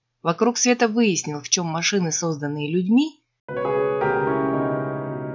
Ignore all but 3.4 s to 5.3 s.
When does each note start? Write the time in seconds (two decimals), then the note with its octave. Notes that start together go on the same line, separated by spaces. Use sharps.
3.48 C#2 B2 B4
3.57 C#5
3.65 G#4 B4
4.01 C#2 B2 G4 A#4
4.27 C#4 E4
4.53 C#2 B2 D#4
5.06 C#2 B2